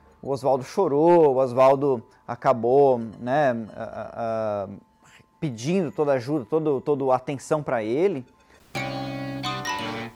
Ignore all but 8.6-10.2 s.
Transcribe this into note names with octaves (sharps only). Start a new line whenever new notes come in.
C2 G#2 G3 C#4 G5 C#7 D7
G3 B3 D4 F#5 C6 D#6
G2 F#3 A5 B5 A#6
F#2 A#2 C#3 A3 F#7